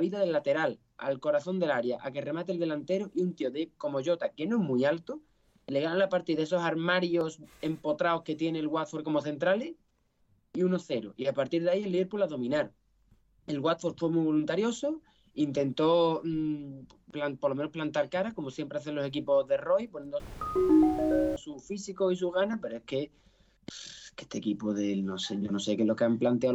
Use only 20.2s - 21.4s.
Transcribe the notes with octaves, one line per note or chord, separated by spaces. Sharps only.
D#6
F#4
D#4
F#5
D#5
C#5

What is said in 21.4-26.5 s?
su físico y su ganas, pero es que, que este equipo del, no sé, yo no sé qué es lo que han planteado